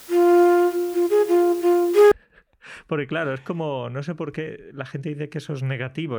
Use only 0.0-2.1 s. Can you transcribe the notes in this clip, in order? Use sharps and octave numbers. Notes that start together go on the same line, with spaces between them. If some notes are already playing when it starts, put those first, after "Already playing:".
F4
F4
G#4
F4
F4
G#4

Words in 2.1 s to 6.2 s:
Porque claro, es como, no sé por qué la gente dice que eso es negativo,